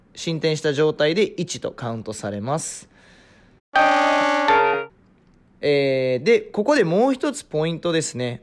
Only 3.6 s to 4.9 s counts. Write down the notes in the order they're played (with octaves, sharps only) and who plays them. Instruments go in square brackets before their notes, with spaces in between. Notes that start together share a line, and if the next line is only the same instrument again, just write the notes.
[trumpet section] C#4 D4 [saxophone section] D#5 [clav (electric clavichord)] G5
[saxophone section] C#3 A#4 [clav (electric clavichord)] A5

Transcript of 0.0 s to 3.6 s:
進展した状態で1とカウントされます。